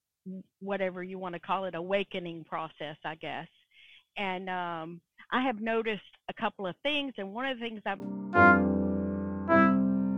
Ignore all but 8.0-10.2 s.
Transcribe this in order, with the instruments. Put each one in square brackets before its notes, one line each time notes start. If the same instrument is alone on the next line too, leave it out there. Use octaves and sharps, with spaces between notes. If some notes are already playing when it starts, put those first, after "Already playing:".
Already playing: [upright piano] C3 G3 A#3 D4
[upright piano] F2 E3 G3 D4 [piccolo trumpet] F4
[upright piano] C3 G3 C4 [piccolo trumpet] E4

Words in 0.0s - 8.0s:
whatever you want to call it awakening process i guess. And um, i have noticed a couple of things and one of the things i've